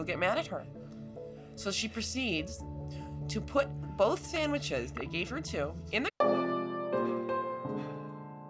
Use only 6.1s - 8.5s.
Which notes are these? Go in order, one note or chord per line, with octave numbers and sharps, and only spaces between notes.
C3 F3 G#3 D5
A#2 G3 C5
C5
D3 G#3